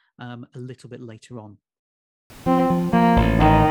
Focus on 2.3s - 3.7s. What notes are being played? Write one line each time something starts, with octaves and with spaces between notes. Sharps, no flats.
F3 C4
F3
F3 A#3
A1
A1 D#3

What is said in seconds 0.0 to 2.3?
um, a little bit later on.